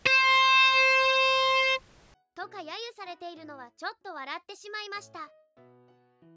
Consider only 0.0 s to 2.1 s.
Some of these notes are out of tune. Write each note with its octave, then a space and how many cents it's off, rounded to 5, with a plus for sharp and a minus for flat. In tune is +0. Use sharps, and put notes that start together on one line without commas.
C5 +15